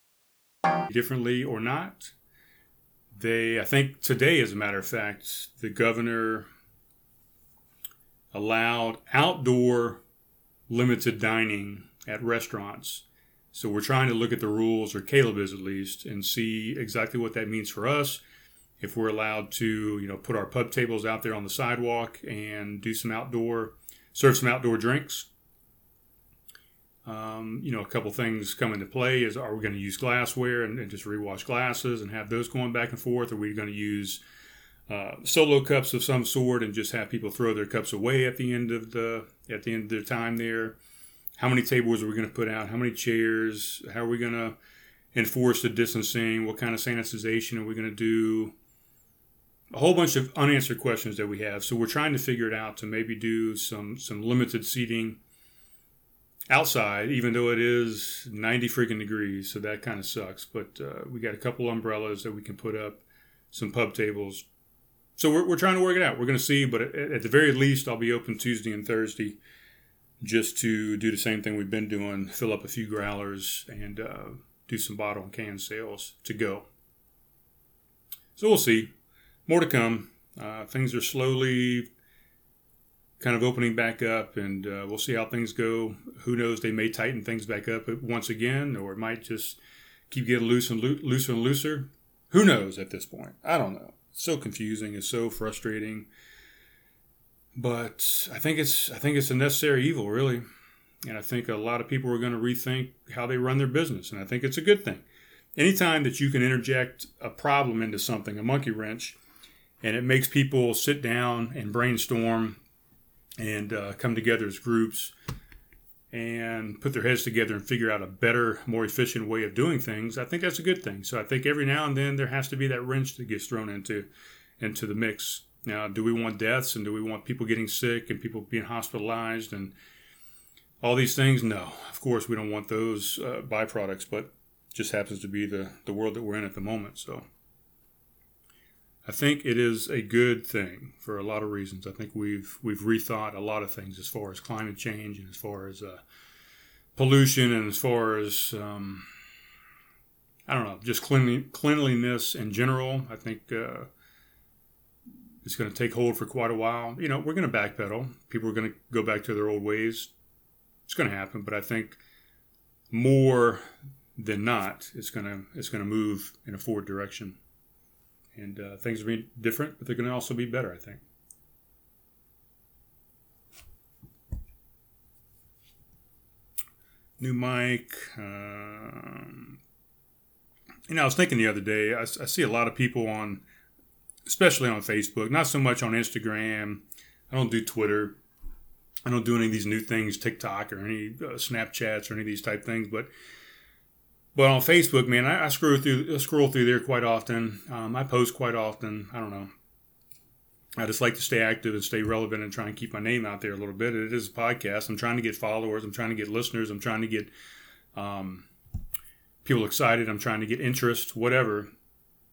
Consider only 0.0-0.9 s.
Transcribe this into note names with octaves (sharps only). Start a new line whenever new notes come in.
E2 D#3 F3 F4 G4 C#5 G5